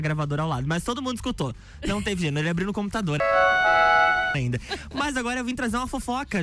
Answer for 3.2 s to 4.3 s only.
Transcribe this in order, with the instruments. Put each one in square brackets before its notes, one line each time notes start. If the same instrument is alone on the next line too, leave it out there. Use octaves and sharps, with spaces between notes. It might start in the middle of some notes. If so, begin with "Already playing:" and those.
Already playing: [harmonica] C#5 E5
[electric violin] F#5
[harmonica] E5 G#5